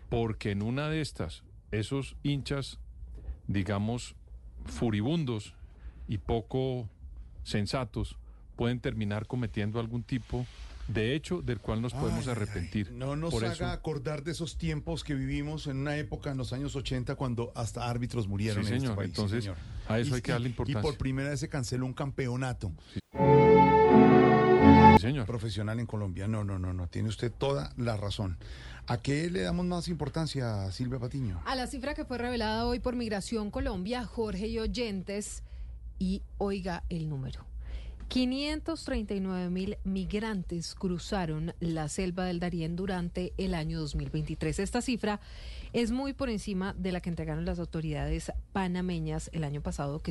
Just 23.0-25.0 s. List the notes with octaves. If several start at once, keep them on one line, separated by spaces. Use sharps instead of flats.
D#2 C#3 F#3 A4
C3 D#3 A3 F#4
F2 C#3 A3 C#4 A4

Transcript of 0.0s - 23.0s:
Porque en una de estas, esos hinchas, digamos, furibundos y poco sensatos, pueden terminar cometiendo algún tipo de hecho del cual nos podemos Ay, arrepentir. No nos Por haga eso, acordar de esos tiempos que vivimos en una época en los años 80 cuando hasta árbitros murieron Sí, en este señor. país. sí, Entonces, señor. a eso Y- hay que darle importancia. Y por primera vez se canceló un campeonato